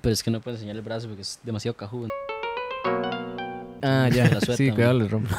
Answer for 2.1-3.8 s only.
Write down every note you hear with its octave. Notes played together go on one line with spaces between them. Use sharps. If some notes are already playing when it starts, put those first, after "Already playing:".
Already playing: C#5
A4
A#4
B4
C5
B2 F#3 A#3 C#5
F#5
F5
G5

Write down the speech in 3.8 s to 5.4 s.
ah, entonces ya. la suelta, sí, cuidado, les rompo.